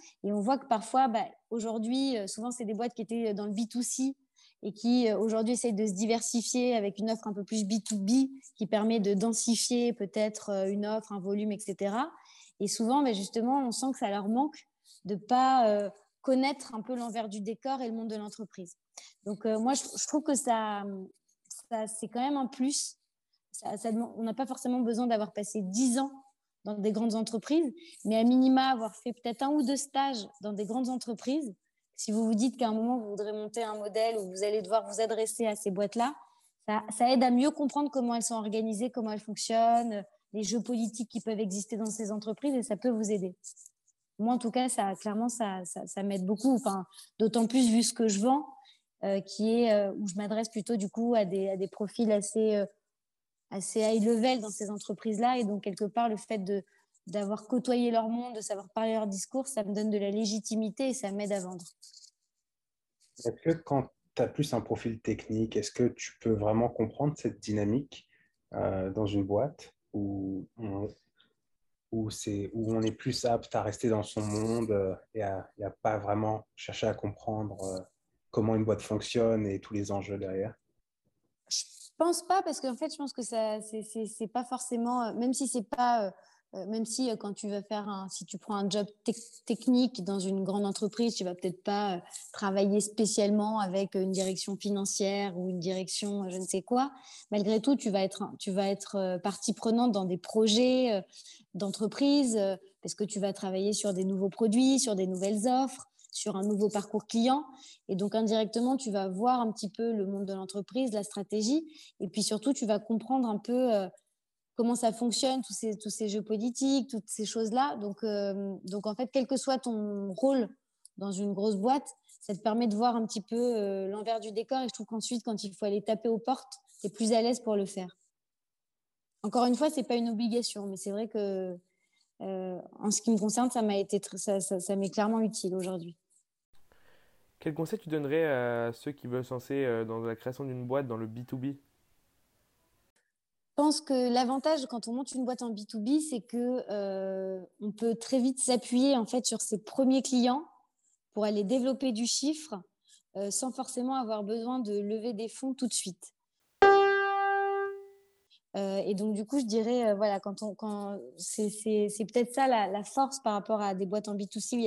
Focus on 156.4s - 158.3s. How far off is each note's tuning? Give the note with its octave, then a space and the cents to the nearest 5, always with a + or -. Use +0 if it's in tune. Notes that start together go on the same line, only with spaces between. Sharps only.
G4 +15